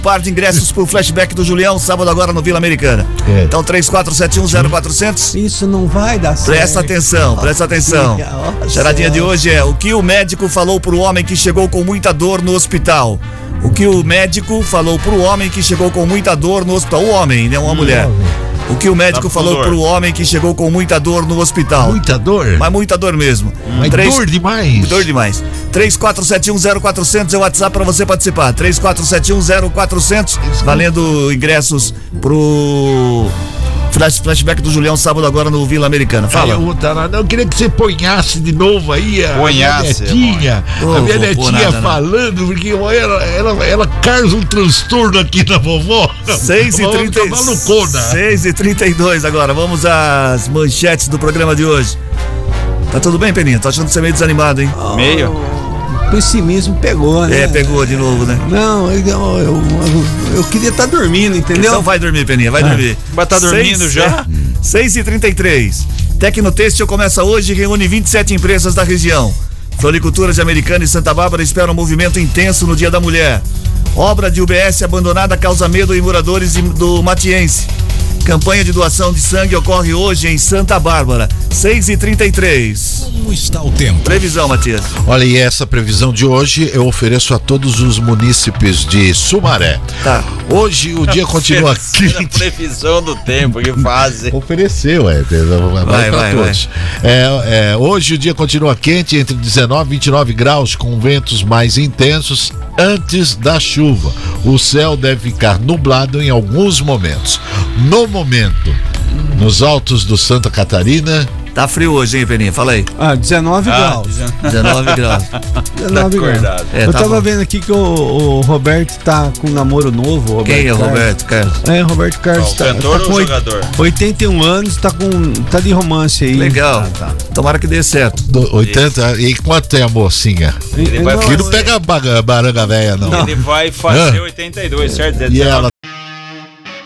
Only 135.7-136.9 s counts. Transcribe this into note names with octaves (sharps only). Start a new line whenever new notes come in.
D#3
G2 C#5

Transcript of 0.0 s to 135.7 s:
par de ingressos pro flashback do Julião, sábado agora no Vila Americana. É. Então 34710400. Isso não vai dar certo. Presta atenção, presta atenção. A charadinha de hoje é o que o médico falou pro homem que chegou com muita dor no hospital. O que o médico falou pro homem que chegou com muita dor no hospital. O homem, né? Uma mulher. O que o médico falou dor. pro homem que chegou com muita dor no hospital. Muita dor. Mas muita dor mesmo. Mas Três- dor demais. Dor demais. 34710400 é o WhatsApp pra você participar. 34710400 valendo ingressos pro flashback do Julião sábado agora no Vila Americana. Fala. Ô, Tarado, eu queria que você ponhasse de novo aí a, Ponhasse, a minha netinha. a minha netinha nada, não. falando, porque ela, ela, ela causa um transtorno aqui na vovó. 6 e A vovó 30 fica malucona. 6 e 32 agora. Vamos às manchetes do programa de hoje. Tá tudo bem, Peninha? Tô achando que você é meio desanimado, hein? meio. O pessimismo pegou, né? É, pegou de novo, né? Não, eu, eu, eu- eu queria estar dormindo, entendeu? Então vai dormir, Peninha, vai dormir. Mas tá dormindo já? 6 e 33 Tecnotêxtil começa hoje e reúne 27 empresas da região. Floriculturas de Americana e Santa Bárbara esperam um movimento intenso no Dia da Mulher. Obra de UBS abandonada causa medo em moradores do Matiense. Campanha de doação de sangue ocorre hoje em Santa Bárbara. 6 e 33 Como está o tempo? Previsão, Matias. Olha, e essa previsão de hoje eu ofereço a todos os munícipes de Sumaré. Tá. Hoje o dia continua quente. previsão do tempo que fazem. Ofereceu, é. Vai, Vai, pra vai, todos. É, é, hoje o dia continua quente, entre 19 e 29 graus, com ventos mais intensos antes da chuva. O céu deve ficar nublado em alguns momentos. No momento, nos altos do Santa Catarina, Tá frio hoje, hein, Peninha? Fala aí. Ah, 19 Ah, graus. 19 graus. 19 graus. acordado. É, eu tá tava bom. vendo aqui que o, o Roberto tá com um namoro novo. o Quem é o. Roberto, Carlos? É, Roberto Carlos Qual, o tá, cantor tá ou jogador? 81 anos, tá com tá de romance aí. Legal. Tomara que dê certo. do 80. E quanto tem a mocinha? Ele vai Não, não pega baranga velha, não. Ele vai fazer Hã? 82, certo? E 19 ela